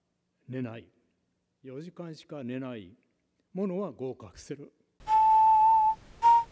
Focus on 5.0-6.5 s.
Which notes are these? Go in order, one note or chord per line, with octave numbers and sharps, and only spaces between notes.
A5
A#5